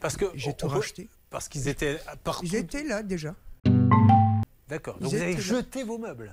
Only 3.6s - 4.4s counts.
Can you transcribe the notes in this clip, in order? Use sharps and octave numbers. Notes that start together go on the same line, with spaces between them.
G2 B2
G#2 A3
G5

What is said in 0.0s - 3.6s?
Parce que j'ai tout peut- racheté. Parce qu'ils étaient partout. Ils étaient là déjà.